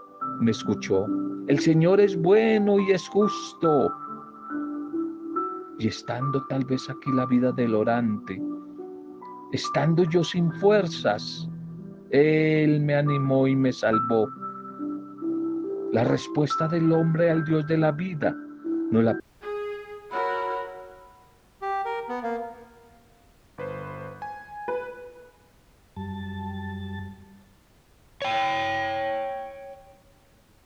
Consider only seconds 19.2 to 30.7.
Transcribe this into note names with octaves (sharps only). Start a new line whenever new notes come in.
G#4
E4 F#4 A#4 C#5 F#5 B5
G4
A#4
B3
A#3
G1 B4 C5
G#5
B4
F#2 G3 A5
C#5 G5